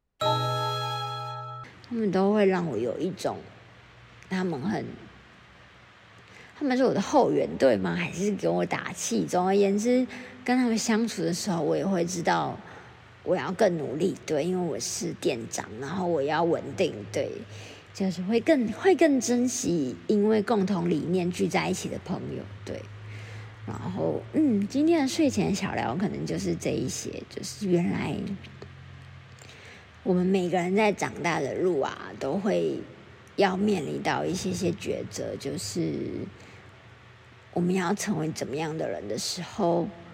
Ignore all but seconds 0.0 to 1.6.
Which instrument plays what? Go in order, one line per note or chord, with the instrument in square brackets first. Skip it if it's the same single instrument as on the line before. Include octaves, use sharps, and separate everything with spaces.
[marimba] B2 G#4 [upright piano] D#5 A5 [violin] G#5 [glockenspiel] E6